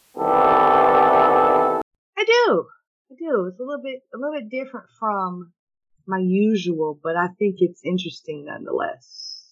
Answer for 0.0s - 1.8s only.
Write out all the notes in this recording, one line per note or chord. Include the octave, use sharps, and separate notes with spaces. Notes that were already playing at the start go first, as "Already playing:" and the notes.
C2 D#3 E3 B3 G4 A4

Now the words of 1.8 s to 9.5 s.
I do. I do. It's a little bit a little bit different from my usual, but I think it's interesting nonetheless.